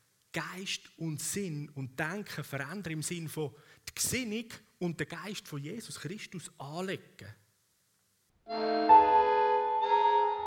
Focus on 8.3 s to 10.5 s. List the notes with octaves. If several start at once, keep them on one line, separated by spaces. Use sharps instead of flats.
A3 D#4 F5
G#4 B4 A5
G#4 A#5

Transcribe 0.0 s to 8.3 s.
Geist und Sinn und Denken verändern im Sinn von die Gesinnung und den Geist von Jesus Christus anlegen.